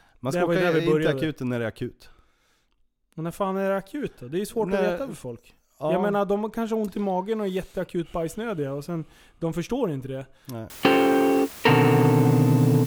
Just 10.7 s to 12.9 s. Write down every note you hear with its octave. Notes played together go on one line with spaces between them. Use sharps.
C#4 F4 G4 A4 C5
B2 D3 D#3 C4 A4 A#4